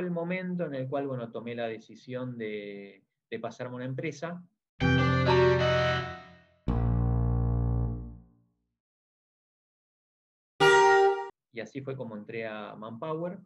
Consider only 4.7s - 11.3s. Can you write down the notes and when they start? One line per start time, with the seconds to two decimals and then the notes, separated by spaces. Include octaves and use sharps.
4.81 F2 C3 E3 G5
4.99 D4 C5
5.26 G3 F#4 D5 A5 A#5
5.60 E4 F#4 D#5
6.68 A#1
10.60 G4 A#4